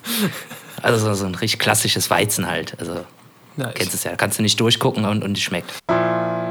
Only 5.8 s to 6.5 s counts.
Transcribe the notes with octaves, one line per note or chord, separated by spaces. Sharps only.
A#2 F3 E4